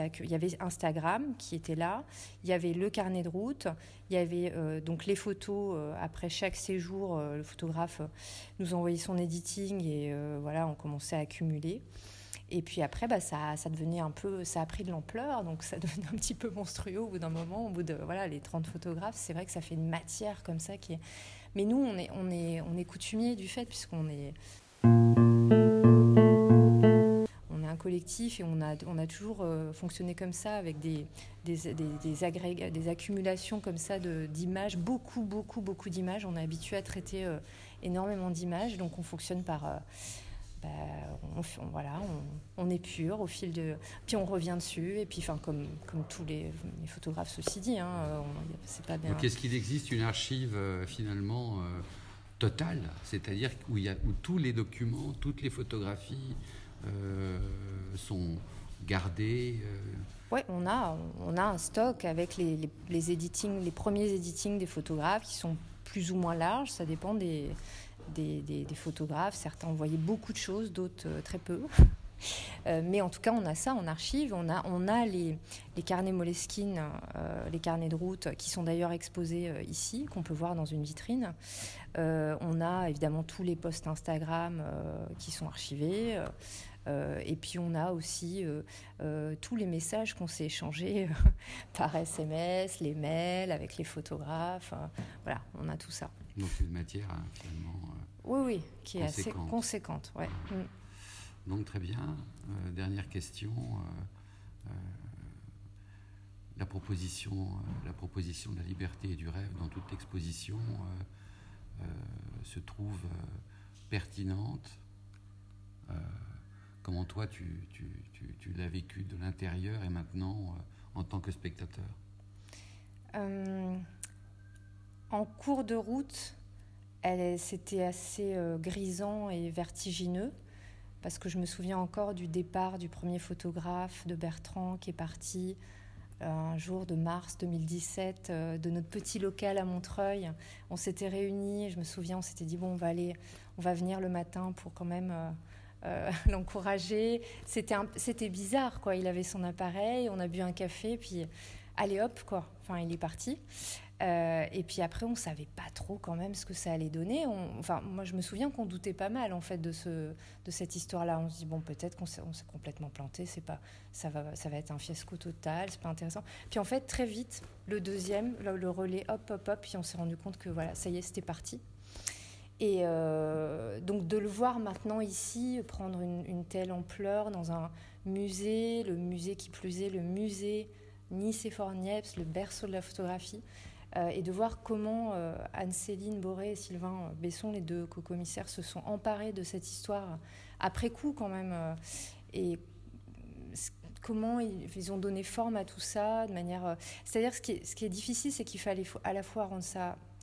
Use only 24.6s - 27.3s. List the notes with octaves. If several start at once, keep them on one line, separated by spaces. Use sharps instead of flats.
A#2
A#2
A3
A#2
A3
A#2
A3